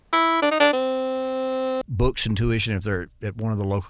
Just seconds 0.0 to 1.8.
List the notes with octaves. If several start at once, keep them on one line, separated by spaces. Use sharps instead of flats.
E4
D4
D#4
D4
C4